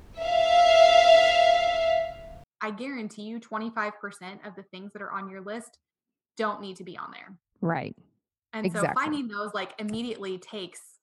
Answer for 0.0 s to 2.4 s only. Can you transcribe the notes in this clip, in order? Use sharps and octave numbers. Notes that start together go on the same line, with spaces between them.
E5 F5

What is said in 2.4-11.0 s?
I guarantee you 25% of the things that are on your list don't need to be on there. Right. And exactly. so finding those like immediately takes